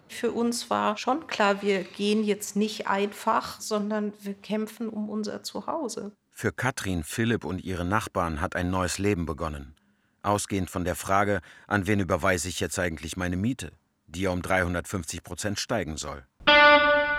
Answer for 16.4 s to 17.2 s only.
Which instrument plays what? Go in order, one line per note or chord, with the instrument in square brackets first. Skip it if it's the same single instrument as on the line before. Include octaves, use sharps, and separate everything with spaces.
[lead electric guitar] D4